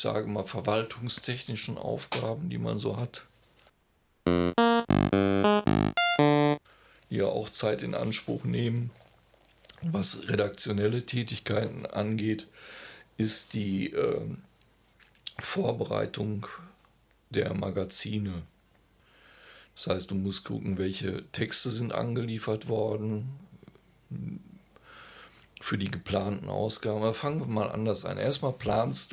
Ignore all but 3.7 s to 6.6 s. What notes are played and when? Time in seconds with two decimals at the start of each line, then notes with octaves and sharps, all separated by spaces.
4.27 F2
4.58 A#3
4.89 G1
5.12 G2
5.44 G#3
5.66 G#1
5.97 F5
6.19 D3